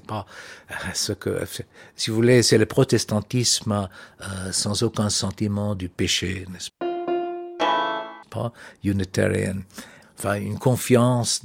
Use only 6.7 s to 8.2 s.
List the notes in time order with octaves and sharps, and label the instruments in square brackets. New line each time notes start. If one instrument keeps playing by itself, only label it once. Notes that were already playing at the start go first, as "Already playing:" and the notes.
[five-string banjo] F4
F4
[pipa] C#3 E3 A3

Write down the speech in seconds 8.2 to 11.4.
pas? Unitarian. Enfin, une confiance